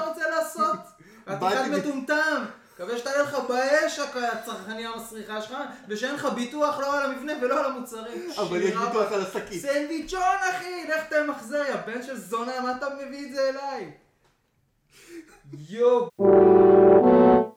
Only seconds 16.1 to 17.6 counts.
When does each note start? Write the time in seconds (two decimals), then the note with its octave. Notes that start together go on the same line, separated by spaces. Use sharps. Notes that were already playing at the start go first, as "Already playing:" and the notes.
16.20 A2 G3 F#4
17.01 A#2 F#3 A3 B3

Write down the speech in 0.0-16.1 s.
רוצה לעשות. אתה מטומטם. מקווה שתעלה לך באש הצרכניה המסריחה שלך, ושאין לך ביטוח לא על המבנה ולא על המוצרים. אבל יש ביטוח. על השקית. סנדוויצ'ון אחי, לך תמחזר, יא בן של זונה, מה אתה מביא את זה אליי? יואו,